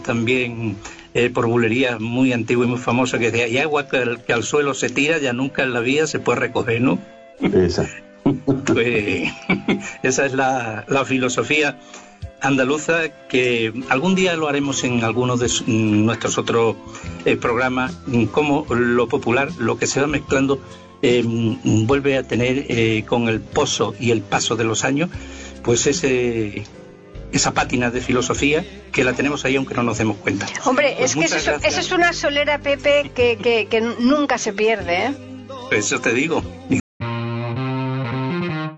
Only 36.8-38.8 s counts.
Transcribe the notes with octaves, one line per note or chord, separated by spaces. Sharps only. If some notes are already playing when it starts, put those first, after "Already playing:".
A#2
C3
A#2
C3
F3
F3
D#3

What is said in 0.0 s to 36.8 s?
también eh, por bulería muy antigua y muy famosa, que decía, y agua que al, que al suelo se tira, ya nunca en la vida se puede recoger, ¿no? Esa. Pues, esa es la, la filosofía andaluza que algún día lo haremos en algunos de nuestros otros eh, programas, como lo popular, lo que se va mezclando, eh, vuelve a tener eh, con el pozo y el paso de los años, pues ese esa pátina de filosofía que la tenemos ahí aunque no nos demos cuenta. Hombre, pues es que eso, eso, es una solera, Pepe, que, que, que nunca se pierde, ¿eh? Eso te digo. Y,